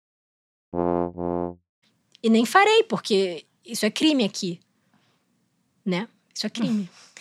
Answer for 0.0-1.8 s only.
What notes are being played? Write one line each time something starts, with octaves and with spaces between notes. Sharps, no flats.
F2
F2